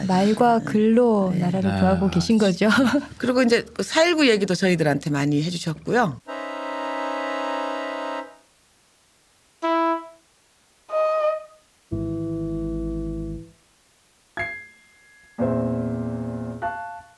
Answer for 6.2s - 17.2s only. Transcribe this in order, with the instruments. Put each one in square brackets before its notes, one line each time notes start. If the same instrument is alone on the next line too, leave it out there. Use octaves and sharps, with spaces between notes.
[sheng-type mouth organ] C#4 D#4 B4 C5 E5 A#5
[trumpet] E4
[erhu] D#5
[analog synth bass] G#1 [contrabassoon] E3
[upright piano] G#6 C7
E2 A#2 C4 C5 E5
F5 A5 C#6 F#6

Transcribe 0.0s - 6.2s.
말과 글로 네. 나라를 아, 구하고 계신 거죠. 그리고 이제 4.19 얘기도 저희들한테 많이 해주셨고요.